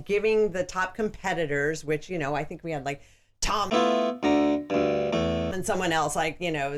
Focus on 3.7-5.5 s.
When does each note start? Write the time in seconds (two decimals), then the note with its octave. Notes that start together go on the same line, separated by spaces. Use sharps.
3.71 A3 B3 E4 F4
4.23 D2 D3 A#5
4.70 D2 G2
5.13 E2 A3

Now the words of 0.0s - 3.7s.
giving the top competitors, which you know, I think we had like Tom